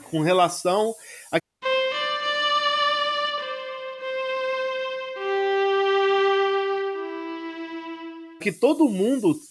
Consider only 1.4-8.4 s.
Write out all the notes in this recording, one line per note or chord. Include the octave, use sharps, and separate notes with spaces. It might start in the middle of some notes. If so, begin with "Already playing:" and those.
C5
D5
D5
C5
C5
G4
E4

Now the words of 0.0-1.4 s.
com relação a